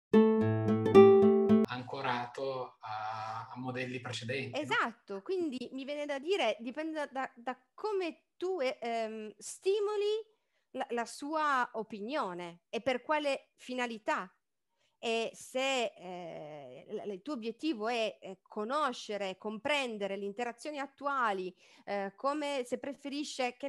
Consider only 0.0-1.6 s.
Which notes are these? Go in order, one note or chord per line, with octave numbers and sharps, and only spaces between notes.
A3 A4
A2
A3
A4
A3 G4
A3
A3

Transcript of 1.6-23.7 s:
ancorato a, a modelli precedenti. Esatto, no? quindi mi viene da dire, dipende da, da come tu ehm, stimoli la, la, sua opinione e per quale finalità. E se eh, il tuo obiettivo è conoscere, comprendere le interazioni attuali, eh, come se preferisce, che